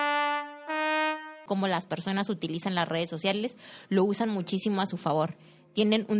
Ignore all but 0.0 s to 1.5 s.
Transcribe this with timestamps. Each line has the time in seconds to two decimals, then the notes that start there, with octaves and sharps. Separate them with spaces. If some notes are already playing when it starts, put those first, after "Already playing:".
Already playing: D4
0.69 D#4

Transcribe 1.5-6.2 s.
cómo las personas utilizan las redes sociales, lo usan muchísimo a su favor. Tienen un